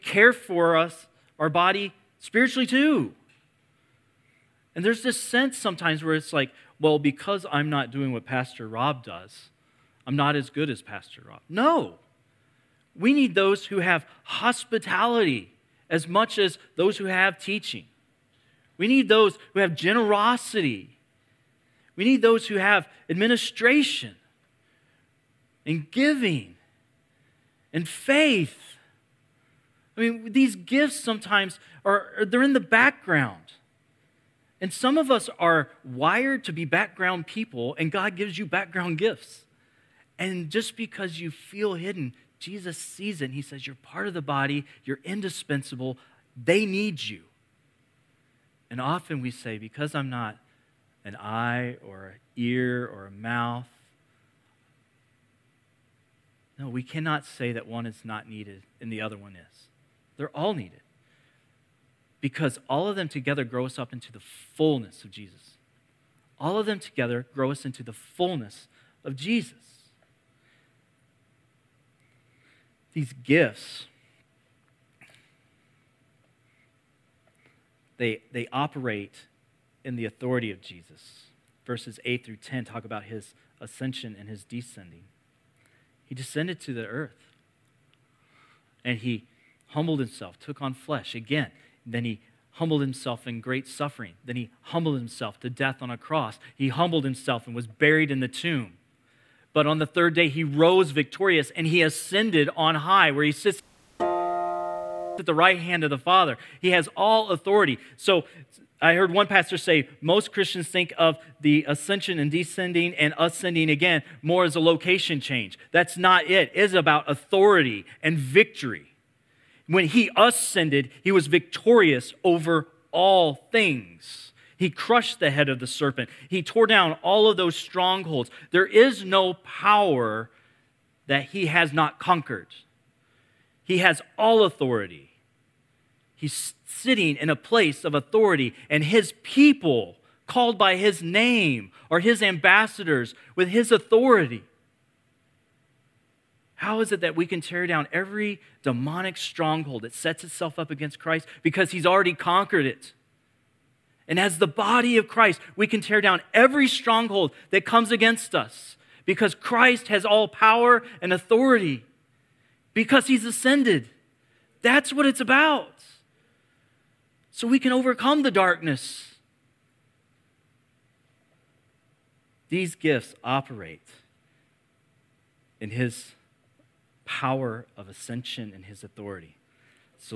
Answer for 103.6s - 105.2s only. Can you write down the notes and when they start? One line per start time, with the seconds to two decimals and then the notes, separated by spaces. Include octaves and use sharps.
104.00 F3 D#5 F5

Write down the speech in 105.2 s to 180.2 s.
at the right hand of the Father. He has all authority. So I heard one pastor say most Christians think of the ascension and descending and ascending again more as a location change. That's not it. It is about authority and victory. When he ascended, he was victorious over all things. He crushed the head of the serpent. He tore down all of those strongholds. There is no power that he has not conquered. He has all authority. He's sitting in a place of authority, and his people, called by his name, are his ambassadors with his authority. How is it that we can tear down every demonic stronghold that sets itself up against Christ? Because he's already conquered it. And as the body of Christ, we can tear down every stronghold that comes against us because Christ has all power and authority because he's ascended. That's what it's about. So we can overcome the darkness. These gifts operate in his power of ascension and his authority. So